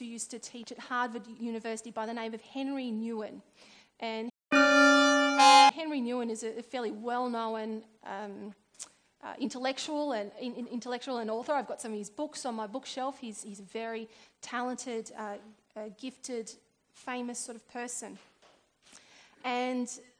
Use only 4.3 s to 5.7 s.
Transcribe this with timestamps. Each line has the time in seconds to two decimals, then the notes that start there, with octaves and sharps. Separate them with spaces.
4.52 C#4 D5 F6
5.38 C4 G#5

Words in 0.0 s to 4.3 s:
who used to teach at Harvard University by the name of Henry Nouwen. And